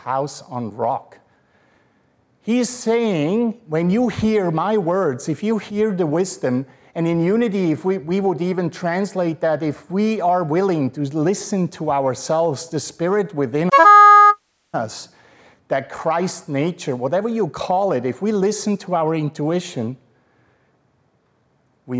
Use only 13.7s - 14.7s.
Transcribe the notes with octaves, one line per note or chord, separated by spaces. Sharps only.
C#5
E4
G#4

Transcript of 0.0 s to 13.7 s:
house on rock. He is saying, when you hear my words, if you hear the wisdom, and in unity, if we, we would even translate that, if we are willing to listen to ourselves, the spirit within